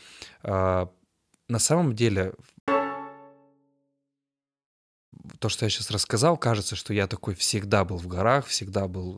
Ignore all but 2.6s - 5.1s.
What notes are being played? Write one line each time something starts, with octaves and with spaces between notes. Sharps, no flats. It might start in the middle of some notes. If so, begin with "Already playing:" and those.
C#4 A4 C#5 A5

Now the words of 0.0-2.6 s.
Э, на самом деле,